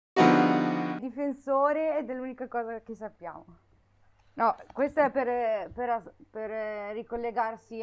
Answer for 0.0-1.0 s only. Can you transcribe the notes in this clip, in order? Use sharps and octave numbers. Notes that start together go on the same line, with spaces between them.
D3 F3 G3 B3 D#4 F#4